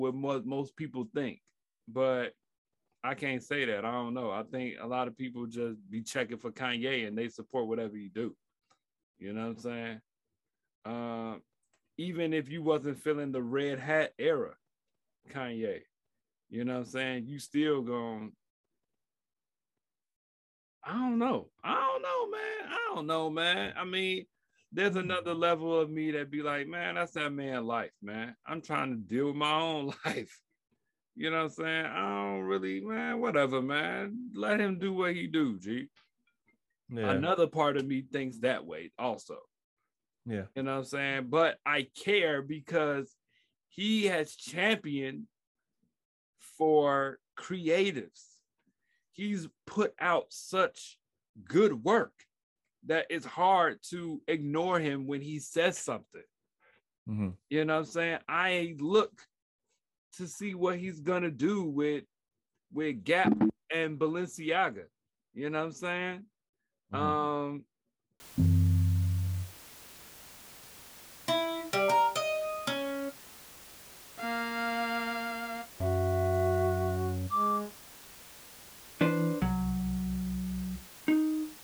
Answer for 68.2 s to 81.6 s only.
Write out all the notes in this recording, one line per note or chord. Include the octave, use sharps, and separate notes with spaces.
F#2 E3 C4
E4
G3
A#4
D#5
C#4
A#3 F5
F#2 F#4 E5
G#3 D6
E3 D4 B4 C5
C2 F#3
D#4